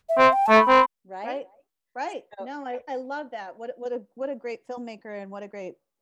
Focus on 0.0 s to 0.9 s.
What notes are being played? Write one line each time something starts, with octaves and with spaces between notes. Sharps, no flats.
E5
C4
G5
A3 A5
B5
C4